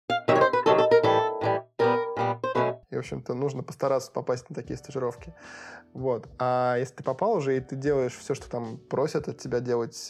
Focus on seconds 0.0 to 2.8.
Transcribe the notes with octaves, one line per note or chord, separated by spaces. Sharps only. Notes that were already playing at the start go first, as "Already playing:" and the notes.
F5
C3 D#3 F#3 E5
C#5
C5
B4
C3 D#3 F#3 A4
A4
A#4
A2 E3 G3 A4
A2 E3 G3
A#2 G3 B3 A#4
A#2 G3 B3
C5
B2 F#3 A3 C#4 B4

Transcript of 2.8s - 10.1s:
И, в общем-то, нужно постараться попасть на такие стажировки. Вот. А если ты попал уже, и ты делаешь все, что там просят от тебя делать